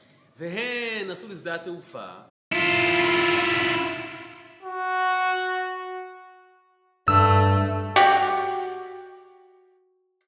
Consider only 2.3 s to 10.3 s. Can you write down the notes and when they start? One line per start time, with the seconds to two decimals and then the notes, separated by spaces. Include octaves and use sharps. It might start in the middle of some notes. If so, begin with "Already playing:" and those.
2.52 E4 F4
4.63 F#4
7.08 G2 A3 E6
7.96 F#4 G4